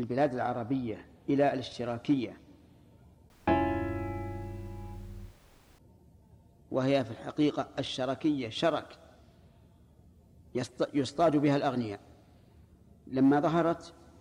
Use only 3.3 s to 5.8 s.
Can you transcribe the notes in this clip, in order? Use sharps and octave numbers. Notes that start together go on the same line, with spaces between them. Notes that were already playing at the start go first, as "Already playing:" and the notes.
E1 G2 C#4 E4 F4 G#5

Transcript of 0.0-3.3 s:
البلاد العربية إلى الاشتراكية